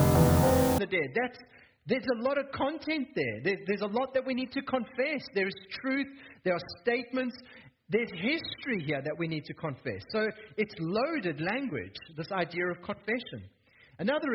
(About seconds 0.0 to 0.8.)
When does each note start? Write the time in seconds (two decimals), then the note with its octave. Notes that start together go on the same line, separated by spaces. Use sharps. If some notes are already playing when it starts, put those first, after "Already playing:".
Already playing: F1 D3
0.15 E2
0.43 C4